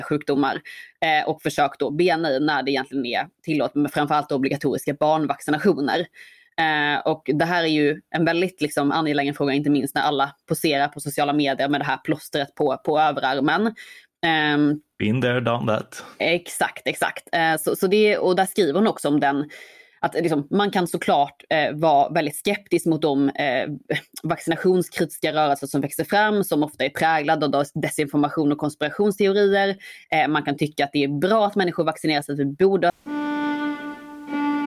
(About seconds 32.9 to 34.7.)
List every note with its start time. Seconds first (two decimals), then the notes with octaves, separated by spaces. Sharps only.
33.09 D4
34.29 D4